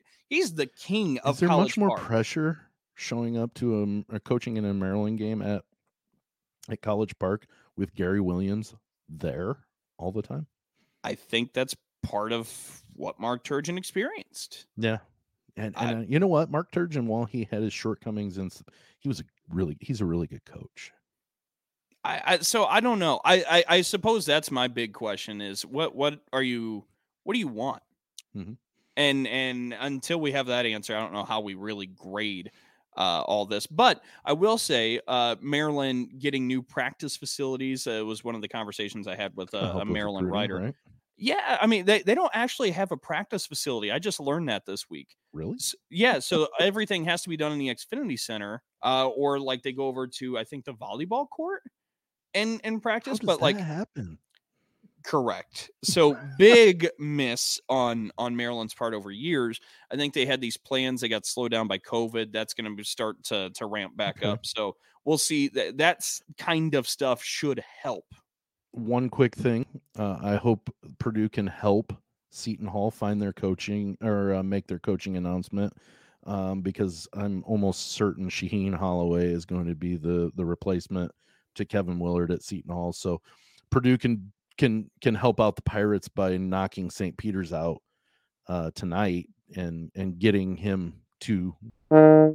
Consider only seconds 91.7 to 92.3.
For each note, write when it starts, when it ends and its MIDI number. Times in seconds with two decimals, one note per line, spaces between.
91.91 92.26 51